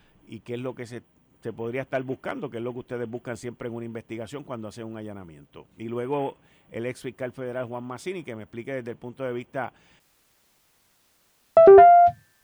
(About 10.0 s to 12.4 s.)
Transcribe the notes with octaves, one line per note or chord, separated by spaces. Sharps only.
E5
G4
F5